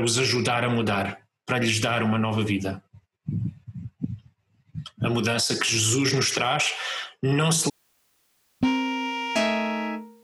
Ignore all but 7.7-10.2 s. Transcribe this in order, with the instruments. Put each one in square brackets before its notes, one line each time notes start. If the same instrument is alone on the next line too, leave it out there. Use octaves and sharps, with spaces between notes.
[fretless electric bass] C4 [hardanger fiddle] A#4
[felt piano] A3 [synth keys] D#4 E5 G#5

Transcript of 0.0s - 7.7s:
os ajudar a mudar, para lhes dar uma nova vida. A mudança que Jesus nos traz não se